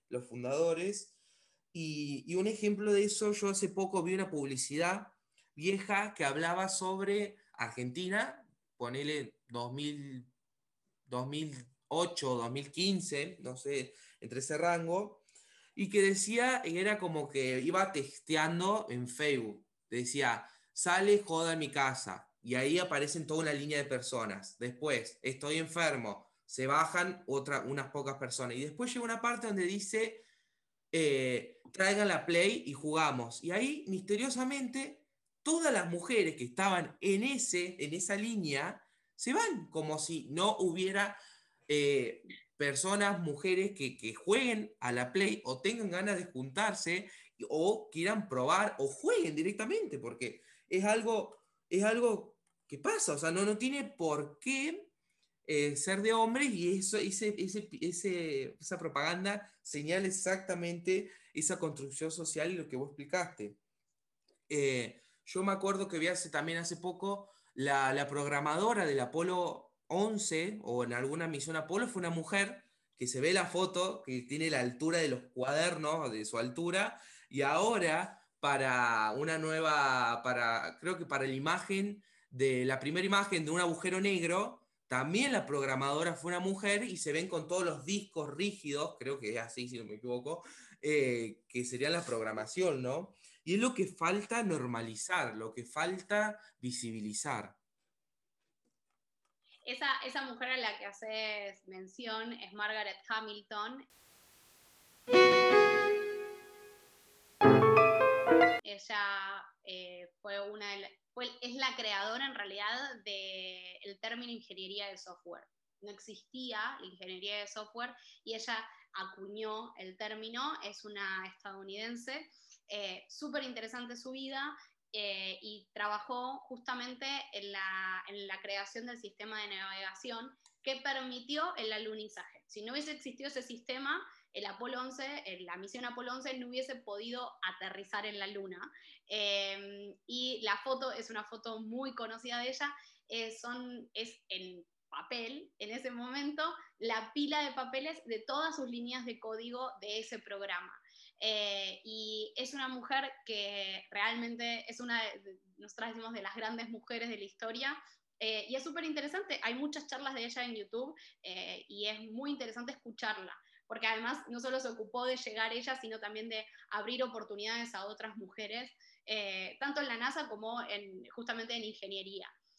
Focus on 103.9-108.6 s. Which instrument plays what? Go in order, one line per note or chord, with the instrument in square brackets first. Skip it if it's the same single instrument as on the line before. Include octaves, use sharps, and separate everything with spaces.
[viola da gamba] F#4 B4
G#4
[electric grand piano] A2 C3 G#4 A4 G#5
A4 C#6
E5 D6 D#7
C5
E4 A#4 B4 F5
F5 B6